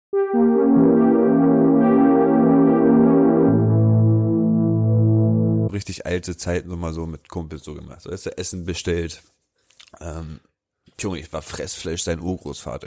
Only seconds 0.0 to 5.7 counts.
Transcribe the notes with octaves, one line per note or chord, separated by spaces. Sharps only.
G4
A#3
C#4
E3
G4
A#3
C#4
E3
G4
A#3
C#4
E3
G4
A#3
C#4
E3
A2
E3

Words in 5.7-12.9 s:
richtig alte Zeiten so mal so mit Kumpels so gemacht. So ist der Essen bestellt. Ähm, Junge, ich war Fressfleisch sein Urgroßvater,